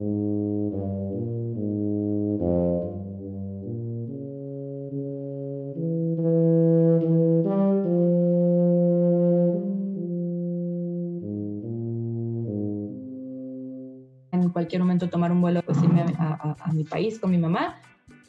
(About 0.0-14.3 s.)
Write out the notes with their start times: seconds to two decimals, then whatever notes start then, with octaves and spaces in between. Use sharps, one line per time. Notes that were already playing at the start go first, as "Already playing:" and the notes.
Already playing: G#2
0.72 G2
1.14 A#2
1.56 G#2
2.40 F2
2.82 G2
3.23 G2
3.65 A#2
4.08 C#3
4.91 C#3
5.76 E3
6.18 E3
7.01 E3
7.44 G3
7.85 F3
9.53 G3
9.96 F3
11.22 G#2
11.63 A#2
12.47 G#2
12.89 C3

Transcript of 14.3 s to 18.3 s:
en cualquier momento tomar un vuelo, pues irme a, mi país con mi mamá.